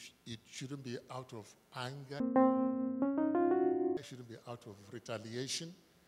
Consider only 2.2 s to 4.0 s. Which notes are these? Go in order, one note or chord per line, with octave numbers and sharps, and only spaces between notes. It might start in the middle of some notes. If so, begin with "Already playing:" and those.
Already playing: A#3 C4
C4
C#4
D#4
F4
F#4